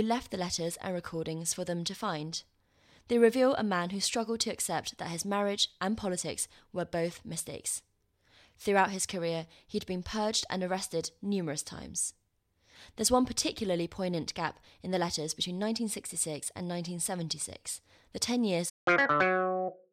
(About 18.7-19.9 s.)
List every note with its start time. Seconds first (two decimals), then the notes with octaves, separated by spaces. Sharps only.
18.87 F3
18.98 C#4
19.09 D3
19.20 F#3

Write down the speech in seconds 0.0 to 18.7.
left the letters and recordings for them to find. They reveal a man who struggled to accept that his marriage and politics were both mistakes. Throughout his career, he'd been purged and arrested numerous times. There's one particularly poignant gap in the letters between 1966 and 1976, the 10 years